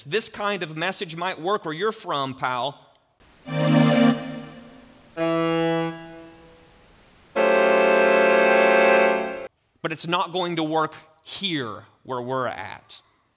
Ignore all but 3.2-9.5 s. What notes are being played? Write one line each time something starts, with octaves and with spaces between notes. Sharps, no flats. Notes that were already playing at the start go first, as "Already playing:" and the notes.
D#3 A#3 C4 D5
E3
F#3 A3 C#4 F4 G4 C5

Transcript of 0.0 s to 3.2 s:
This kind of message might work where you're from, pal,